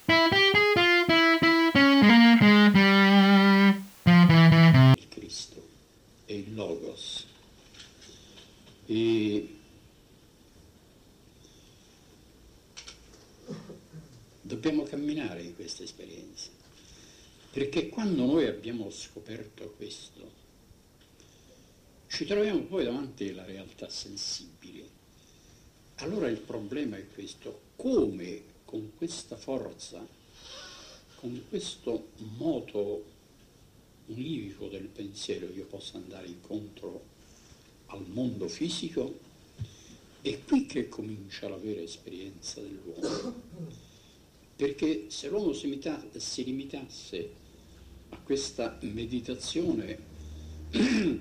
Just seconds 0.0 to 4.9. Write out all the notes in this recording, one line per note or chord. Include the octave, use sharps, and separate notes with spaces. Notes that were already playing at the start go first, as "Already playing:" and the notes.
E4
G4
G#4
F4
E4
E4
C#4
G#3
A#3
G#3
G3
F3
E3
E3
C3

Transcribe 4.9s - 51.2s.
il Cristo, è il Logos. E dobbiamo camminare in questa esperienza, perché quando noi abbiamo scoperto questo, ci troviamo poi davanti alla realtà sensibile. Allora il problema è questo, come con questa forza, con questo moto univoco del pensiero io possa andare incontro al mondo fisico, è qui che comincia la vera esperienza dell'uomo. Perché se l'uomo si, si limitasse a questa meditazione